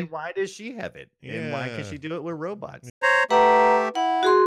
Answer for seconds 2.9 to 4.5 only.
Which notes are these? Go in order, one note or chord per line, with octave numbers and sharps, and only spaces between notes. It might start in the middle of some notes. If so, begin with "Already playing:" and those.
C5 C#5 A#5
A3 G4 B4 E5 F#5 A#5
E4 F#5
F#4 G#4 C6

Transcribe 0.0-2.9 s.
And why does she have it? And why can she do it with robots?